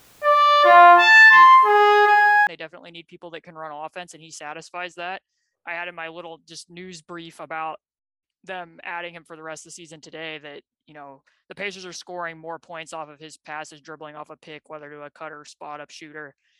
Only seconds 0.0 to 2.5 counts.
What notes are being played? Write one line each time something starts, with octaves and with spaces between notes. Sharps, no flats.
D5
F4
A5
C6
G#4
G#5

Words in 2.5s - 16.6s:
They definitely need people that can run offense, and he satisfies that. I had in my little just news brief about them adding him for the rest of the season today that, you know, the Pacers are scoring more points off of his passes, dribbling off a pick, whether to a cutter, spot up shooter,